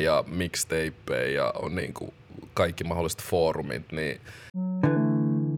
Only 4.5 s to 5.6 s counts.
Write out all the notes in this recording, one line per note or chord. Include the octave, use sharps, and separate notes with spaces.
F#3
D3 E3 B4
A3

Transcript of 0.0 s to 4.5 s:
ja mixtapeja ja on niinku kaikki mahdolliset foorumit, niin,